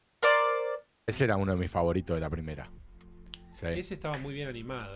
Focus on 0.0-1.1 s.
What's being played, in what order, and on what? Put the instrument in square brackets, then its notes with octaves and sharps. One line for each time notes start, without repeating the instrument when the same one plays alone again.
[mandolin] A#4 C5 D5 D6